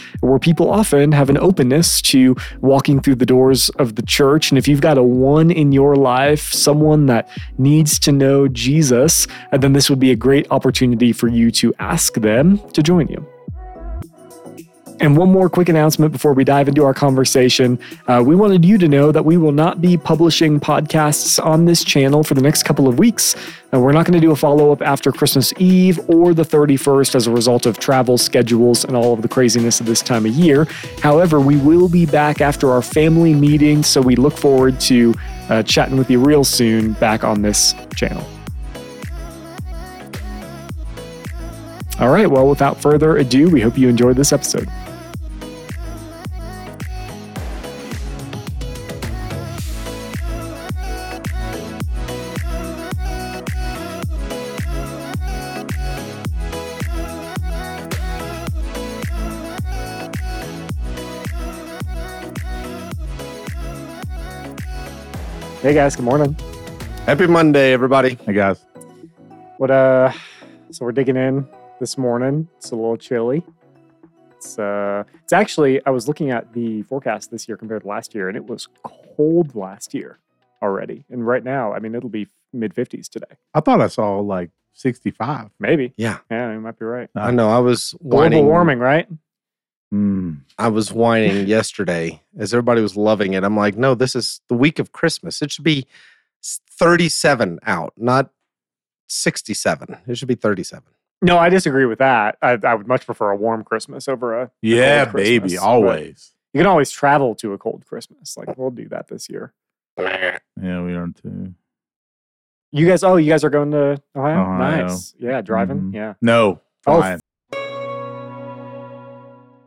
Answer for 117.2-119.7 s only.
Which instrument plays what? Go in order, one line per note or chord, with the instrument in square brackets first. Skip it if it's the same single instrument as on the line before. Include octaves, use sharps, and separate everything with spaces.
[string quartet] B2 B3 C#4 [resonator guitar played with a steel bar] C#5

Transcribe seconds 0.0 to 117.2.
where people often have an openness to walking through the doors of the church. And if you've got a one in your life, someone that needs to know Jesus, then this would be a great opportunity for you to ask them to join you. And one more quick announcement before we dive into our conversation. Uh, we wanted you to know that we will not be publishing podcasts on this channel for the next couple of weeks. Uh, we're not going to do a follow up after Christmas Eve or the 31st as a result of travel schedules and all of the craziness of this time of year. However, we will be back after our family meeting, so we look forward to uh, chatting with you real soon back on this channel. All right, well, without further ado, we hope you enjoyed this episode. Hey guys, good morning. Happy Monday, everybody. Hey guys. What uh so we're digging in this morning. It's a little chilly. It's uh it's actually I was looking at the forecast this year compared to last year and it was cold last year already. And right now, I mean it'll be mid 50s today. I thought I saw like 65. Maybe. Yeah. Yeah, you might be right. I know. I was Global whining. warming, right? Mm. I was whining yesterday as everybody was loving it. I'm like, no, this is the week of Christmas. It should be 37 out, not 67. It should be 37. No, I disagree with that. I, I would much prefer a warm Christmas over a Yeah, cold baby, Christmas, but- always. You can always travel to a cold Christmas. Like we'll do that this year. Yeah, we are too. You guys, oh, you guys are going to Ohio? Ohio. Nice. Yeah, driving. Mhm. Yeah. No, Oh, flying.